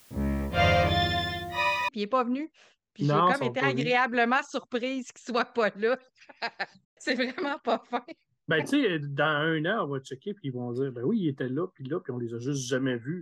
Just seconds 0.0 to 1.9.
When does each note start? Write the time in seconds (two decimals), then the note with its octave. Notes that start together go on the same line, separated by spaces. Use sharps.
0.12 C#2
0.53 G1 E2 C5 D5 D#5 F5
0.88 F4 A6
1.54 D5 B5 D#6 A#6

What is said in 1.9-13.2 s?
puis il n'est pas venu. Puis j'ai comme été agréablement surprise qu'il soit pas là. C'est vraiment pas fin. Ben, tu sais, dans un an, on va checker, puis ils vont dire, ben oui, il était là, puis là, puis on les a juste jamais vus.